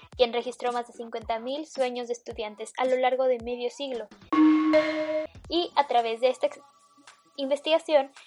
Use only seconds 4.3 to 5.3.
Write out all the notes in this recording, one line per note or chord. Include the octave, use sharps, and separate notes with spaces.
D#4
D#5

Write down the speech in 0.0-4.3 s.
quien registró más de 50.000 sueños de estudiantes a lo largo de medio siglo